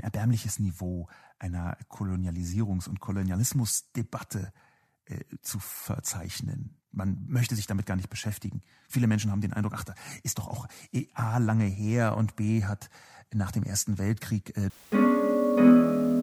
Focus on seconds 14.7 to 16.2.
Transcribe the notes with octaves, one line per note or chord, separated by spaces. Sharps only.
G#3 B3 C#4 D4
E3 G#3 B3